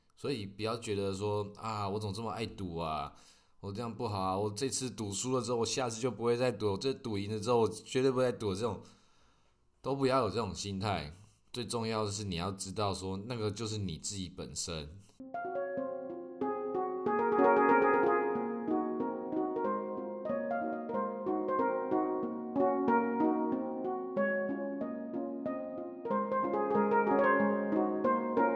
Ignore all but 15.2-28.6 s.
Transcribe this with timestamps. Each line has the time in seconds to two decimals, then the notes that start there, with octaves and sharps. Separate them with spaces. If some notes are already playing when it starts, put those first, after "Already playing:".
Already playing: C4
15.34 F5
15.45 F#4
15.55 C#5
15.77 C4 C5
16.10 F4
16.41 C4 G#4
16.75 F#4
17.06 A#3 G#4
17.19 A#4
17.32 G#4
17.38 C#4 F#4
17.44 A#4
17.57 G#4
17.69 C4 A#4
17.82 G#4
17.94 A#4
18.03 F4 G#4
18.35 A#3
18.68 D#4 F#4
19.00 C4 A#4
19.32 D#4 F#4
19.56 A#4
19.64 G#3 C5
19.97 C4 F4
20.25 D#5
20.29 A#3 C#5
20.51 F5
20.61 D#4 F#4
20.72 D#5
20.89 A#4
20.93 G#3 C5
21.26 D#4 F#4
21.48 C5
21.59 C4 A#4
21.91 D#4 F#4
22.23 A#3
22.56 C#4 F#4
22.88 A#3 A#4
23.20 D#4 F#4
23.52 C4
23.85 F#4
24.16 G#3 C#5
24.49 C#4 F4
24.81 A#3 D#5
25.14 C#4 F4
25.46 C4 D#5
25.78 F4
26.05 A#4
26.10 G#3 C5
26.32 C5
26.43 C#4 F4
26.54 G#4
26.71 G#4
26.75 G#3 A#4
26.91 A#4
27.07 C#4 F#4 G#4
27.19 C#5
27.24 C5
27.40 G#3
27.72 D#4 F#4
28.04 A#3 C5
28.37 C#4 F4 A#4